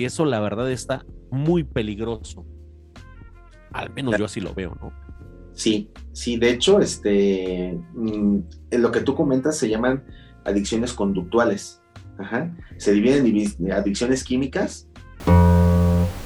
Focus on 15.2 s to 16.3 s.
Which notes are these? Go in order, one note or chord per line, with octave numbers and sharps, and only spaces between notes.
F2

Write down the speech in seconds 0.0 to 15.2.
y eso la verdad está muy peligroso. Al menos yo así lo veo, ¿no? Sí, sí, de hecho, este, mm, en lo que tú comentas se llaman adicciones conductuales. Ajá. Se dividen en adicciones químicas,